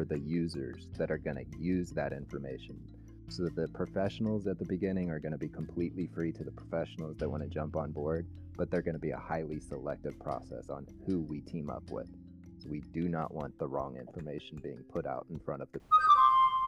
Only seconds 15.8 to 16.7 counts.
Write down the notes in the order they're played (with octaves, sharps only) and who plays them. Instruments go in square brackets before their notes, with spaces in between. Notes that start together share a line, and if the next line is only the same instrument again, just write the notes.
[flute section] D#6
G6
D6
C6